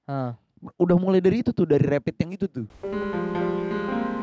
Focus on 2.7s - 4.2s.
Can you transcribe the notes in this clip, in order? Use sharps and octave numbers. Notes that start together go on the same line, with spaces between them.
G3
G#3
G3
F3
F3
G3
G#3
C4
A#3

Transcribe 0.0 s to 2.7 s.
Ah, Udah mulai dari itu tuh, dari rapid yang itu tuh.